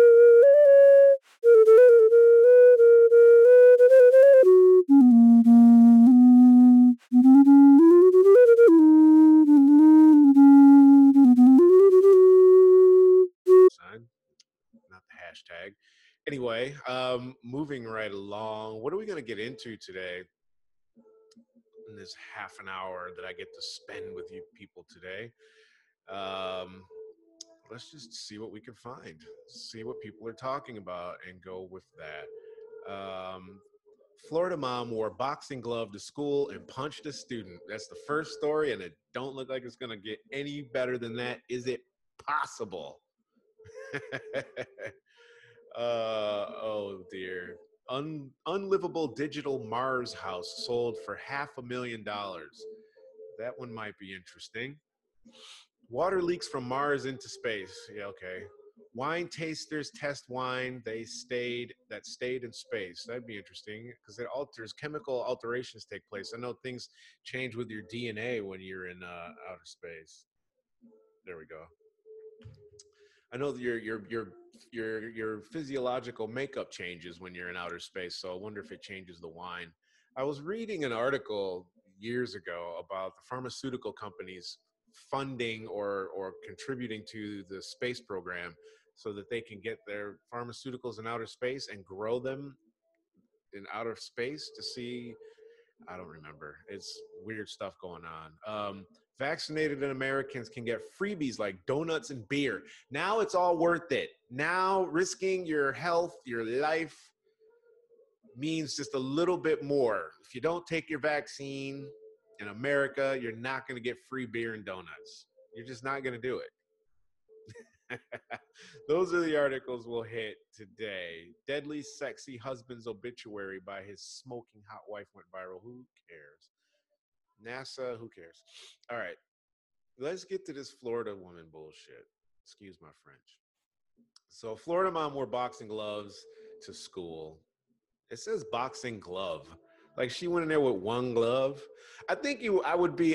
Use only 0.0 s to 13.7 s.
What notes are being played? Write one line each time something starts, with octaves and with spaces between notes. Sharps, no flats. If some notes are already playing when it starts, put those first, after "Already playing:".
Already playing: A#4
C#5
D5
C#5
A#4
A4
A4
B4
A#4
A4
A#4
B4
A#4
A#4
B4
B4
C5
B4
C5
C#5
C5
F#4
C#4
B3
A#3
A#3
C4
B3
B3
C4
C#4
C#4
E4
F4
F#4
F#4
G4
B4
A#4
A#4
E4
D#4
D4
C#4
D4
D#4
D4
C#4
C#4
C#4
B3
B3
C4
F4
F#4
G4
F#4
G4
F#4
F#4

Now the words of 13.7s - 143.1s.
sign, not the hashtag. Anyway, um, moving right along, what are we going to get into today? In this half an hour that I get to spend with you people today, um, let's just see what we can find, see what people are talking about, and go with that. Um, Florida mom wore boxing glove to school and punched a student. That's the first story, and it don't look like it's gonna get any better than that. Is it possible? uh, oh dear. Un, unlivable digital Mars house sold for half a million dollars. That one might be interesting. Water leaks from Mars into space. Yeah, okay wine tasters test wine they stayed that stayed in space. That'd be interesting because it alters chemical alterations take place. I know things change with your dna when you're in uh, outer space. There we go. I know your your your your your physiological makeup changes when you're in outer space so i wonder if it changes the wine. I was reading an article years ago about the pharmaceutical companies funding or or contributing to the space program so that they can get their pharmaceuticals in outer space and grow them in outer space to see i don't remember. It's weird stuff going on. Um, vaccinated americans can get freebies like donuts and beer. Now it's all worth it. Now risking your health your life means just a little bit more. If you don't take your vaccine in America, you're not going to get free beer and donuts. You're just not going to do it. Those are the articles we'll hit today. Deadly sexy husband's obituary by his smoking hot wife went viral. Who cares? NASA, who cares? All right. Let's get to this Florida woman bullshit. Excuse my French. So, Florida mom wore boxing gloves to school. It says boxing glove. Like she went in there with one glove. I think you I would be